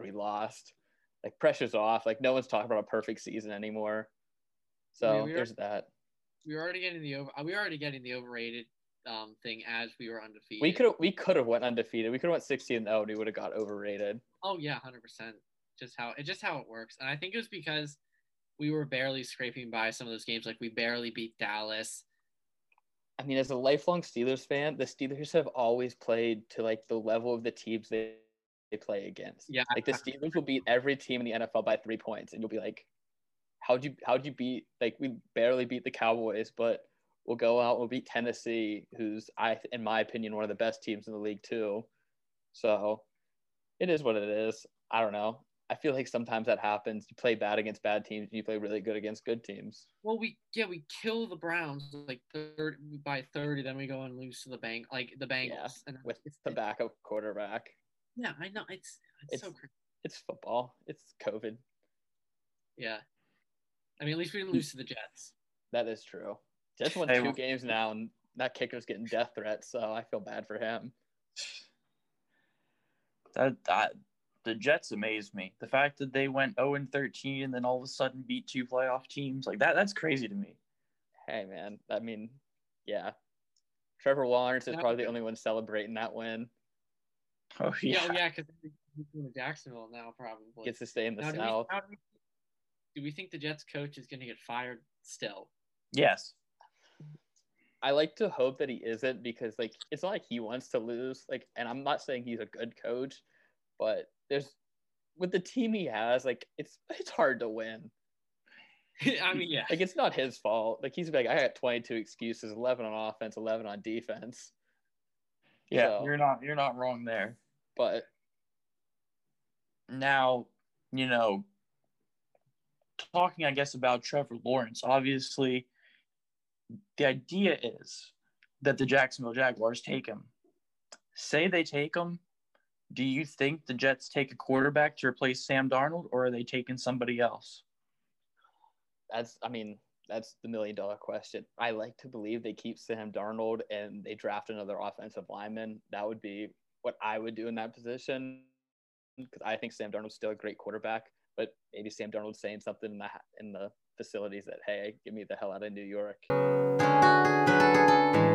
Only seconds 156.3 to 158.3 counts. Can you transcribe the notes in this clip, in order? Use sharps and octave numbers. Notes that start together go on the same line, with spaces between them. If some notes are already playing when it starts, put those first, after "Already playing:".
Already playing: C#3 F#3 B3
D3 G#3 C#4 G#4
F#4
G#4
D3 F#3 C#4 B4
A4
G#4
A4
A2 E3 G#3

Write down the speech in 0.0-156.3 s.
we lost. Like pressure's off. Like no one's talking about a perfect season anymore. So I mean, we there's that. We were already getting the over. We were already getting the overrated um, thing as we were undefeated. We could have we could have went undefeated. We could have went 16 0 and we would have got overrated. Oh yeah, hundred percent. Just how it just how it works, and I think it was because we were barely scraping by some of those games. Like we barely beat Dallas. I mean, as a lifelong Steelers fan, the Steelers have always played to like the level of the teams they, they play against. Yeah, Like the Steelers will beat every team in the NFL by three points, and you'll be like, "How'd you how'd you beat? Like we barely beat the Cowboys, but we'll go out, and we'll beat Tennessee, who's I, in my opinion, one of the best teams in the league too. So it is what it is. I don't know. I feel like sometimes that happens. You play bad against bad teams, and you play really good against good teams. Well, we yeah we kill the Browns like third by thirty, then we go and lose to the bank like the Bengals. Yeah, and with it's, the backup quarterback. Yeah, I know it's it's, It's- so crazy. It's football. It's COVID. Yeah, I mean at least we didn't mm. lose to the Jets. That is true. Jets won Hey, two well- games now, and that kicker's getting death threats, so I feel bad for him. That, that the Jets amaze me. The fact that they went 0 and 13 and then all of a sudden beat two playoff teams like that that's crazy to me. Hey, man. I mean, yeah. Trevor Lawrence is probably the only one celebrating that win. Oh Yeah, yeah. yeah, because he's going to Jacksonville now probably. Gets to stay in the Now, South. do, we, do we think the Jets coach is going to get fired still? Yes. I like to hope that he isn't because, like, it's not like he wants to lose. Like, and I'm not saying he's a good coach, but there's with the team he has, like, it's it's hard to win. I mean, yeah. Like, it's not his fault. Like, he's like, I got 22 excuses, 11 on offense, 11 on defense. Yeah, So- you're not you're not wrong there. But Now, you know, talking I guess about Trevor Lawrence, obviously the idea is that the Jacksonville Jaguars take him. Say they take him, do you think the Jets take a quarterback to replace Sam Darnold or are they taking somebody else? that's I mean that's the million dollar question. I like to believe they keep Sam Darnold and they draft another offensive lineman. That would be what I would do in that position because I think Sam Darnold's still a great quarterback. But maybe Sam Darnold's saying something in the in the facilities that hey, get me the hell out of New York.